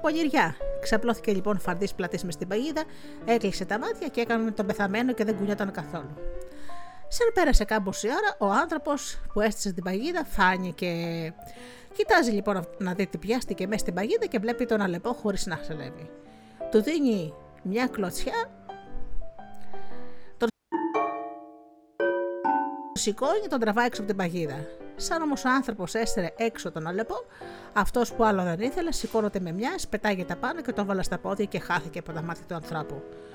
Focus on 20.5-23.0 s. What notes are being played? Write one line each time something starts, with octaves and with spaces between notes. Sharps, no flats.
D#4 E4
A4 D5 E5 F5 G#5 C#6
F4 A4 C#5
C#4 D4 A5 B5